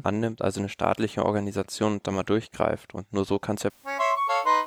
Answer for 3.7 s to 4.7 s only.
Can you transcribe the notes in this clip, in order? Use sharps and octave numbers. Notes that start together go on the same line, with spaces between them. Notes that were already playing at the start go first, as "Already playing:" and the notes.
C#4
C#5 E5 C6
C#6
A4 C#5 F5
D#4 B4 C6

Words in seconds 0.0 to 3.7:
annimmt, also eine staatliche Organisation und da mal durchgreift und nur so kann es ja